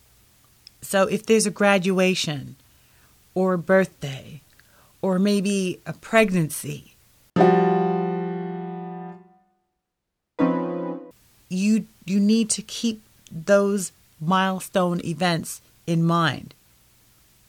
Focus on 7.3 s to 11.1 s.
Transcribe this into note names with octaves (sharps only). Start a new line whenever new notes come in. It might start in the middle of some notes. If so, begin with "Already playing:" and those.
F3 G3 F#4
F3 C4 C#4 D#4 B4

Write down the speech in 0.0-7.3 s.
So if there's a graduation or a birthday or maybe a pregnancy,